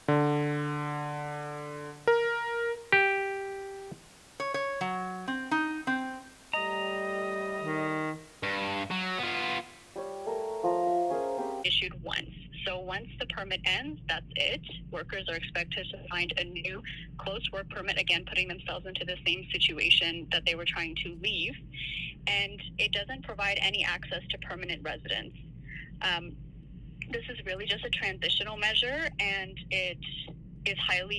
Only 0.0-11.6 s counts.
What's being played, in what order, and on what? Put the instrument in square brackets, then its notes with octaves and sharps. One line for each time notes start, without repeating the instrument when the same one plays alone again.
[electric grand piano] D3
A#4
[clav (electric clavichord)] G4
[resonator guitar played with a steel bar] C#5
C#5
F#3
C4
D#4
C4
[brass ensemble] A2 G3 [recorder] D#5 [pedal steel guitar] A#5
[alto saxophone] D#3
[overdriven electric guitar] G2
F#3
B3 F4
[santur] G3 C#5
A3 A4 A#4
F3 A5 A#5
E5
C#4 G#4 A#4 C5
C4 G4 G5 B5